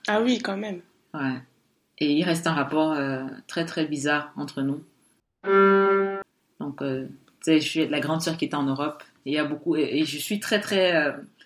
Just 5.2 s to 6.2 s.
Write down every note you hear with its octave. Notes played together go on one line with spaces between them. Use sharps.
G3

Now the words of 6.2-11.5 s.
Donc, tu sais, je suis la grande sœur qui était en Europe. Et il y a beaucoup... Et, et je suis très très